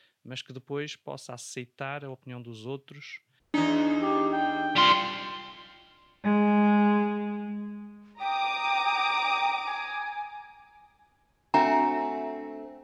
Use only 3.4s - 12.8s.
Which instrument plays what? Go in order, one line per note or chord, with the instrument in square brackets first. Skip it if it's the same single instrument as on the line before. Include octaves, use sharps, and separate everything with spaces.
[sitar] E2 D#4 [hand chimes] D4
[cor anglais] G4
G5
[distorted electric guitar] G3 C6 [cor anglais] F4
[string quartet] G#3
[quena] G5 [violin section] A#5 D6 D#6
[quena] G#5
[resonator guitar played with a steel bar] A3 C4 F#4 [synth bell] D4 E5 G#5 [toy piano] A#5